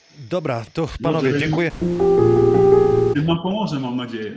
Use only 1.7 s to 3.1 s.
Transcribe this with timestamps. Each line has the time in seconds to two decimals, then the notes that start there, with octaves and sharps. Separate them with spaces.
1.81 F3
2.00 G4
2.18 A#2 G#4
2.36 G4
2.54 F3 G4
2.72 G#4
2.91 A#2